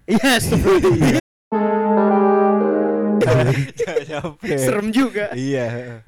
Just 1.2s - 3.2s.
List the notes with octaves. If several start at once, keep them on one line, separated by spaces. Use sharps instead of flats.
G#3 A4
G3
G4
D#2